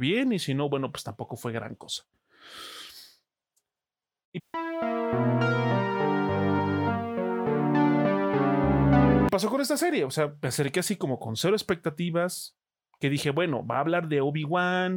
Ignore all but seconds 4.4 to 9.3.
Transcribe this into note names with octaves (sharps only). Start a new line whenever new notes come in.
E4
A#3
B2
A#4
G3
D3
G2
G2
A#3
F#3
D3
D4
G3
C#3
C#2
B3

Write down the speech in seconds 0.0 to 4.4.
bien. Y si no, bueno, pues tampoco fue gran cosa. Y